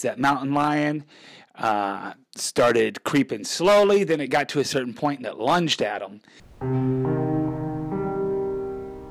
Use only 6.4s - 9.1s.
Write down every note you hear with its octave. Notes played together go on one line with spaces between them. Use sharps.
C3
D#3
D#3
G3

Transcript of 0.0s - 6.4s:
That mountain lion, uh, started creeping slowly. Then it got to a certain point and it lunged at him.